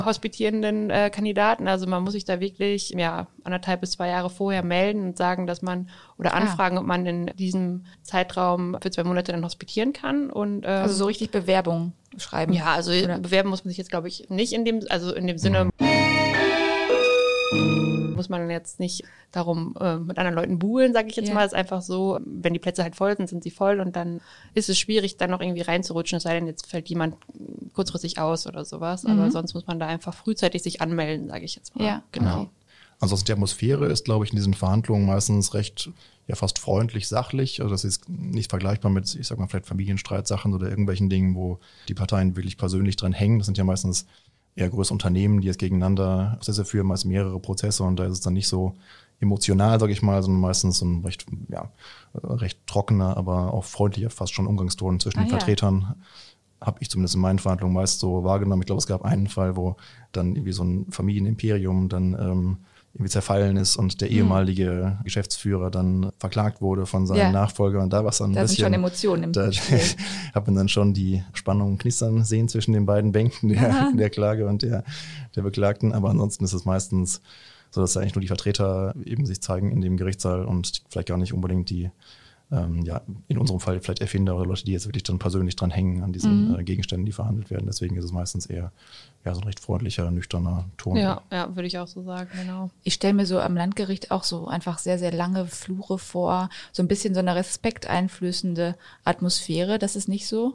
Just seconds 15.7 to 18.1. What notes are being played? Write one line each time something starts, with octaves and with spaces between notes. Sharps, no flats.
C#2 G#2 D#5 A#5 C#7
E4 G4 G#5 A6
B4 D#6
A2 D#3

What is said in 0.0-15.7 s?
hospitierenden äh, Kandidaten. Also man muss sich da wirklich ja anderthalb bis zwei Jahre vorher melden und sagen, dass man oder anfragen, ah. ob man in diesem Zeitraum für zwei Monate dann hospitieren kann. Und ähm, also so richtig Bewerbung schreiben. Ja, also oder? bewerben muss man sich jetzt, glaube ich, nicht in dem, also in dem Sinne mhm.